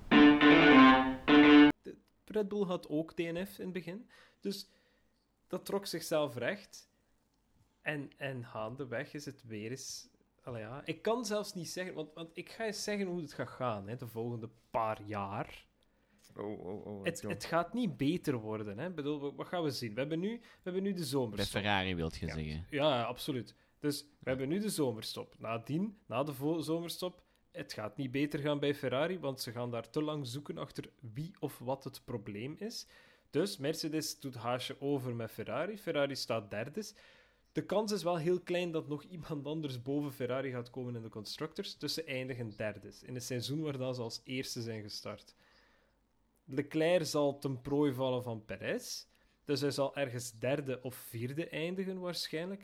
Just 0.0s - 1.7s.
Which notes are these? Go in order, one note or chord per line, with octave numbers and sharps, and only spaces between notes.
D3
D3
E3
D3
C3
D3
D3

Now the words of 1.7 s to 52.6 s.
de- Red Bull had ook DNF in het begin. Dus dat trok zichzelf recht. En, en gaandeweg is het weer eens... Ja. Ik kan zelfs niet zeggen... Want, want ik ga eens zeggen hoe het gaat gaan hè, de volgende paar jaar. Oh, oh, oh. Het, het gaat niet beter worden. Hè. Bedoel, wa- wat gaan we zien? We hebben nu, we hebben nu de Bij zomerstop. Ferrari wilt je Ja. zeggen. Ja, absoluut. Dus we hebben nu de zomerstop. Nadien, na de zomerstop, het gaat niet beter gaan bij Ferrari, want ze gaan daar te lang zoeken achter wie of wat het probleem is. Dus Mercedes doet haasje over met Ferrari. Ferrari staat derde. De kans is wel heel klein dat nog iemand anders boven Ferrari gaat komen in de constructors. Dus ze eindigen derde. In een seizoen waar dat ze als eerste zijn gestart. Leclerc zal ten prooi vallen van Perez. Dus hij zal ergens derde of vierde eindigen waarschijnlijk